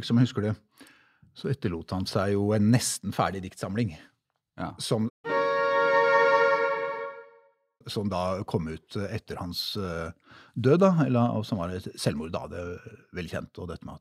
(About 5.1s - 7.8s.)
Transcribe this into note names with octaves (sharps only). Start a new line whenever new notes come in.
A#4 C#5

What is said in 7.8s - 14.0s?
som da kom ut etter hans eh, død, da, eller som var et selvmord da. Det er vel kjent, og dette med